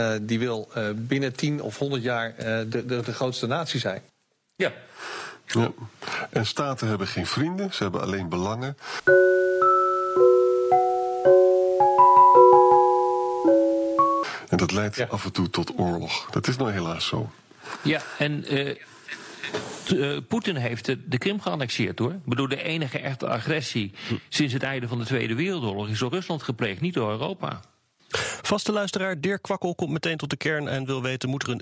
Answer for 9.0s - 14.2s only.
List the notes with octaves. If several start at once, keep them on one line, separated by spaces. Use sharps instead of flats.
F#4 C#5 F#6
E6
F#4 B4
F#5
F#4 C#5
G#5
B5
B5
F#4 B4 B5
G#5
G#5
E4 C#5
C#6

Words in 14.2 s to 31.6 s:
En dat leidt ja. af en toe tot oorlog. Dat is nou helaas zo. Ja, en uh, Poetin heeft de Krim geannexeerd hoor. Ik bedoel, de enige echte agressie sinds het einde van de Tweede Wereldoorlog is door Rusland gepleegd, niet door Europa. Vaste luisteraar Dirk Kwakkel komt meteen tot de kern en wil weten: moet er een